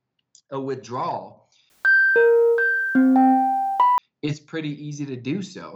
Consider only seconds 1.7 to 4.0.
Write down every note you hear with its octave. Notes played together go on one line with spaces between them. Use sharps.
G6
A#4
G6
C4
G5
B5